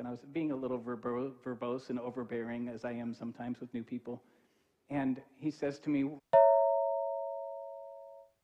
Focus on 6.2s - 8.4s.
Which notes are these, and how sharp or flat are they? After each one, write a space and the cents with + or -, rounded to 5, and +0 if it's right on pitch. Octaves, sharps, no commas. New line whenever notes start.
C#5 +0 E5 +5 A#5 -15